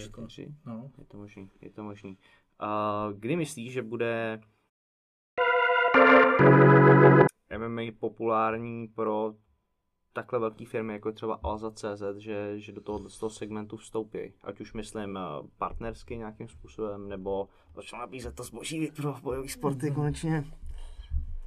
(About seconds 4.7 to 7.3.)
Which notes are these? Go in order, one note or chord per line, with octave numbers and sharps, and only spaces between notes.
B4 F5
C4 A4 A#4 C5 D5 F5
C#3 F#3 E4 G#4 B4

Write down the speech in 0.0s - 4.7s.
Jako. Čtyři? No. Je to možný, je to možný. A kdy myslíš, že bude